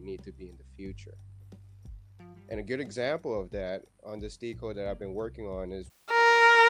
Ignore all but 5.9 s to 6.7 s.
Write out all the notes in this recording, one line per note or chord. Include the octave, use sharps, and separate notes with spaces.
A#4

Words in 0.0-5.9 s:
need to be in the future. And a good example of that on this decode that I've been working on is